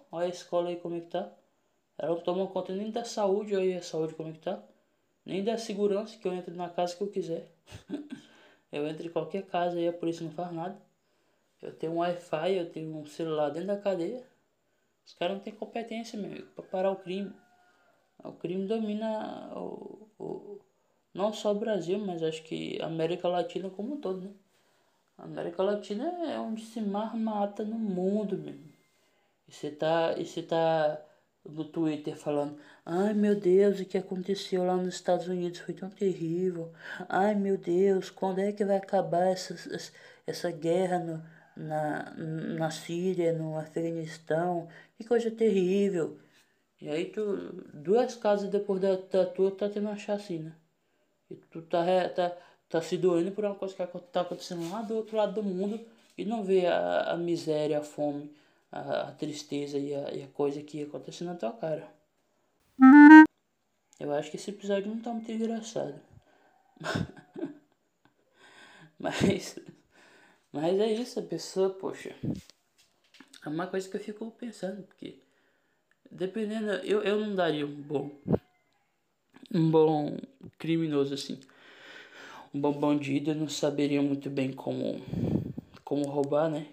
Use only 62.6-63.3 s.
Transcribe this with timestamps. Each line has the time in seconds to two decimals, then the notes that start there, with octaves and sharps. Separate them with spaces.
62.81 C4
62.93 D4
63.09 D#4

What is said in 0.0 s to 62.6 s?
Olha a escola aí como é que tá. Ela não toma conta nem da saúde, olha a saúde como é que tá. Nem da segurança, que eu entro na casa que eu quiser. eu entro em qualquer casa e a polícia não faz nada. Eu tenho um Wi-Fi, eu tenho um celular dentro da cadeia. Os caras não têm competência, meu amigo, pra parar o crime. O crime domina o, o, não só o Brasil, mas acho que a América Latina como um todo, né? A América Latina é onde se mais mata no mundo mesmo. E você tá, e você tá no Twitter falando, ai meu Deus, o que aconteceu lá nos Estados Unidos foi tão terrível. Ai meu Deus, quando é que vai acabar essa, essa guerra no, na, na Síria, no Afeganistão? Que coisa terrível. E aí tu, duas casas depois da, da tua tá tendo uma chacina. E tu tá, tá, tá se doendo por uma coisa que tá acontecendo lá do outro lado do mundo e não vê a, a miséria, a fome, a, a tristeza e a, e a coisa que acontece na tua cara.